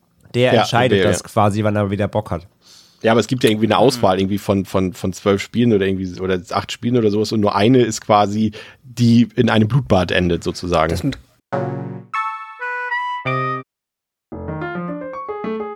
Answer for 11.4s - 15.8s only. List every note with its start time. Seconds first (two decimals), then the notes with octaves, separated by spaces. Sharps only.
11.52 A#2 C#3 F#3
12.14 A5 C#6 E6
12.61 B4
12.91 B5
13.25 C3 D#5 D6
14.32 F1
14.48 D#3
14.61 F4
14.75 F3
14.88 D4
15.01 C5
15.13 C#6
15.29 G#4
15.44 A3
15.60 G#4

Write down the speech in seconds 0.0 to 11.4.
Der ja, entscheidet Bale, das ja. quasi, wann er wieder Bock hat. Ja, aber es gibt ja irgendwie eine Auswahl irgendwie von, von, von zwölf Spielen oder irgendwie, oder acht Spielen oder sowas und nur eine ist quasi, die in einem Blutbad endet sozusagen. Das mit,